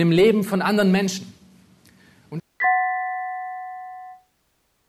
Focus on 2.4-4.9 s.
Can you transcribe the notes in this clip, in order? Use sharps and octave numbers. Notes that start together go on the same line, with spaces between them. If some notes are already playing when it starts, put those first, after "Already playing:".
F#5 C6 A6 B6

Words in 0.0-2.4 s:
dem Leben von anderen Menschen. Und